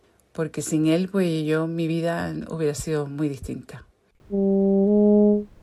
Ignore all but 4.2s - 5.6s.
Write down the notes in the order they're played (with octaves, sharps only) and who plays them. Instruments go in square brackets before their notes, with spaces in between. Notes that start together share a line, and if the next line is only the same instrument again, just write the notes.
[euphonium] G3
G#3